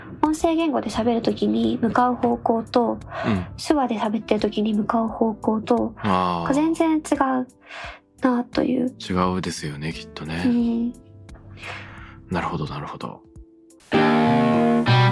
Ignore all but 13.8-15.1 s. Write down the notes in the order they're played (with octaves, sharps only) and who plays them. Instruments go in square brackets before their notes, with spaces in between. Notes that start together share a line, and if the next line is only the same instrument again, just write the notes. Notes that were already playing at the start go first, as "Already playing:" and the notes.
[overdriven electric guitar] D#2 [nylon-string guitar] D4 G4
[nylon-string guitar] C3
F4
[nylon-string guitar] B2 [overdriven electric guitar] G3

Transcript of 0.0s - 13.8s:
音声言語で喋るときに向かう方向と、うん。手話で喋ってるときに向かう方向と。全然違うなという。違うですよね、きっとうね。ん、なるほど、なるほど。